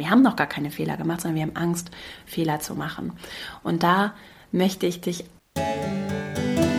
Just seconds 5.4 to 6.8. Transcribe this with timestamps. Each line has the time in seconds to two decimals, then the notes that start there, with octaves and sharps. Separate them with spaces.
5.56 D3 A3 C#4
5.82 G3
6.09 D3
6.35 G3 B3
6.57 E4
6.62 G3 B3 D4